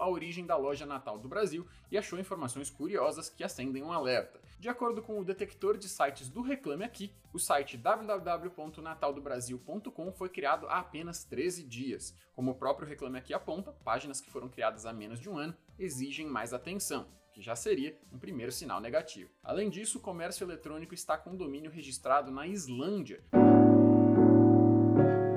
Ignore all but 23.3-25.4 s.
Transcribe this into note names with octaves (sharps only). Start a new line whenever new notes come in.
A2 F#3 B3 D4
A2 F#3 B3 D4
C#3 F#3 C#4